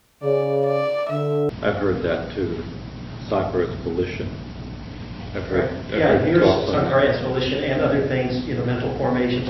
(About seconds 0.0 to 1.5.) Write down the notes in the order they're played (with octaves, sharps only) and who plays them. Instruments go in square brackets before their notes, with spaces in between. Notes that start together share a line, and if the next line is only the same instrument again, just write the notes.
[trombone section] C#3 [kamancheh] D5
[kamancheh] D5
[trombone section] D3 [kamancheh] E5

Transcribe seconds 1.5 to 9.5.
I've heard that too. Sankara's volition. I've heard. I've Yeah, heard here's talk on- Sankara's volition and other things, you know, mental formations,